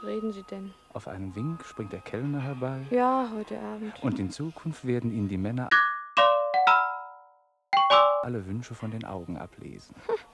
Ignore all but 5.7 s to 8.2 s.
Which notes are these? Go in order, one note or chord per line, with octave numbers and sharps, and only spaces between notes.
D6 F#6 G#6 A#6
D5 F5 C6 D6 E7
F#5
A#5 B5 E6 F6
G5 C#6
D5 G#5 C6 D6 E6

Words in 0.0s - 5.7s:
reden Sie denn? Auf einen Wink springt der Kellner herbei. Ja, heute Abend. Und in Zukunft werden Ihnen die Männer